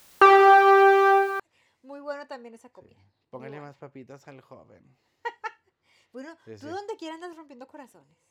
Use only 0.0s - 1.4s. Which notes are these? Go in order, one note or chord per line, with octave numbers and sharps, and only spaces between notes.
G4